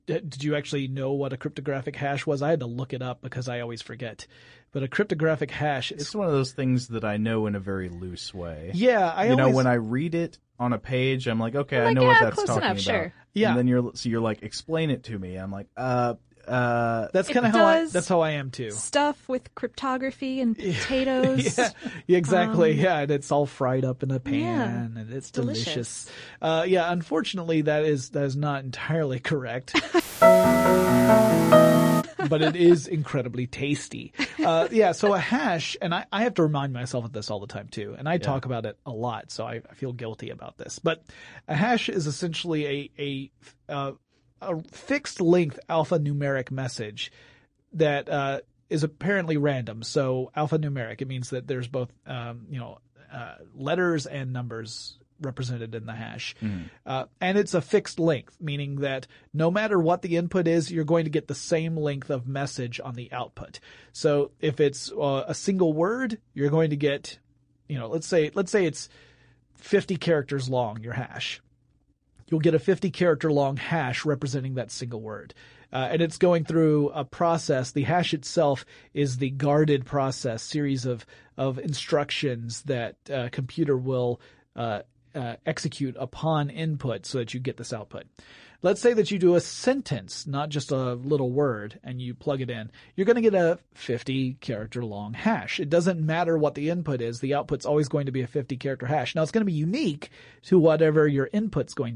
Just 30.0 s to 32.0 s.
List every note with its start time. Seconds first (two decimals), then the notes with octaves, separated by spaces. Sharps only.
30.22 F#3 E5
30.43 E2
30.65 F#3
30.87 B2
31.09 A3
31.30 E3
31.52 E3 D#5
31.74 E3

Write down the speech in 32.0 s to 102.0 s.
but it is incredibly tasty. Uh, yeah, so a hash, and I, I have to remind myself of this all the time too, and I talk about it a lot, so I, I feel guilty about this. But a hash is essentially a a uh, a fixed length alphanumeric message that uh, is apparently random. So alphanumeric, it means that there's both, um, you know, uh, letters and numbers represented in the hash. Uh, and it's a fixed length, meaning that no matter what the input is, you're going to get the same length of message on the output. So if it's uh, a single word, you're going to get, you know, let's say, let's say it's 50 characters long, your hash you'll get a 50 character long hash representing that single word. Uh, and it's going through a process. The hash itself is the guarded process, series of, of instructions that uh, computer will uh, uh, execute upon input so that you get this output. Let's say that you do a sentence, not just a little word, and you plug it in. You're going to get a 50 character long hash. It doesn't matter what the input is. The output's always going to be a 50 character hash. Now it's going to be unique to whatever your input's going